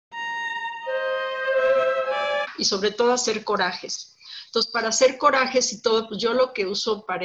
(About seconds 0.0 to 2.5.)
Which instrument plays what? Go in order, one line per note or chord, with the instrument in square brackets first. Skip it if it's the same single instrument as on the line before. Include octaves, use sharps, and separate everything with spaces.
[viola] A#5
[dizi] C5 [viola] D#5
[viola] E5
D5 G#5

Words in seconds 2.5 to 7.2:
y sobre todo hacer corajes. Entonces, para hacer corajes y todo, pues yo lo que uso para